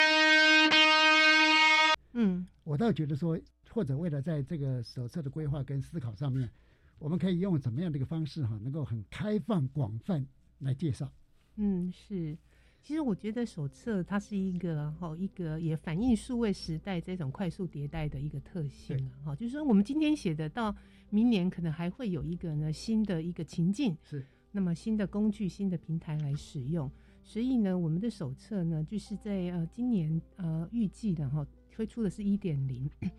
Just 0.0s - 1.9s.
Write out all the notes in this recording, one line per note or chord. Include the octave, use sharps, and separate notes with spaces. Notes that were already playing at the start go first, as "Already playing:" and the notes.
Already playing: D#4
D#4